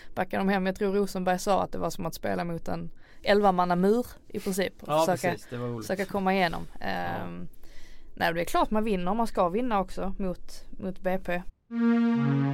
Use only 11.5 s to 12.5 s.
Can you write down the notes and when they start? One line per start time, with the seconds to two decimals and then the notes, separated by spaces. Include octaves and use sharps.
11.69 A#3
12.14 C#3